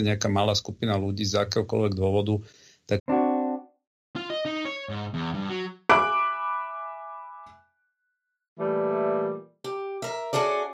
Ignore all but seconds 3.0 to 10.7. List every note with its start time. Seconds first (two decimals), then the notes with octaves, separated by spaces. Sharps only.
3.08 C4 D4 F4 F#4
4.16 F4
4.30 D#5
4.45 D#4
4.65 C#5
4.89 G#2
5.14 E2
5.34 G2
5.49 F#3
5.89 E5 G#5 B5 D6 F#6 D7
8.58 A#2 E3 G3 A3
9.64 G4
10.02 A#4 E5
10.33 C#4 F#4 G#4 A4 D5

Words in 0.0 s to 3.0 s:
nejaká malá skupina ľudí z akéhokoľvek dôvodu, tak